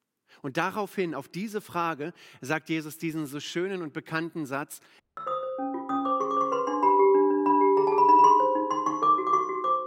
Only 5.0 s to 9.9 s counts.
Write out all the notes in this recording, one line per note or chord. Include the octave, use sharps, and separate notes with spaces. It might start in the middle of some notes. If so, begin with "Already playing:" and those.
E6
C5 D#6
C5
C#4
F4
C#4 D#6
C5 D6
G#4 C#6
D6
C5 C#6
B4 C6
D4 C6
G4 B5
G4
D4
D4
D4 B5
G4
G#4 A#5
A5
G#4
B5
D#4 B5
B5
G#4 C6
C5
D#4
D#4 C6
D#4 C#6
A4 D6
F#4
D6
F#4 C#6
F#4
C5 D6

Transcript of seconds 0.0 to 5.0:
Und daraufhin, auf diese Frage, sagt Jesus diesen so schönen und bekannten Satz,